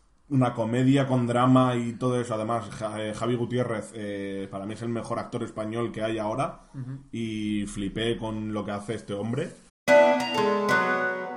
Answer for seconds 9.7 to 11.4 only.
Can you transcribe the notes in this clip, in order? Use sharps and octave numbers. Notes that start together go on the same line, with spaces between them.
B3 D4 E4
A#5
G#3 A4
F#3 B3